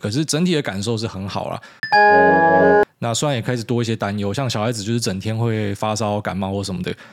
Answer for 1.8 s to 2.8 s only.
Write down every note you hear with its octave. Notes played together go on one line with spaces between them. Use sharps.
A6
G#3 G#5 G#6
F#2
E3
F#2
G#3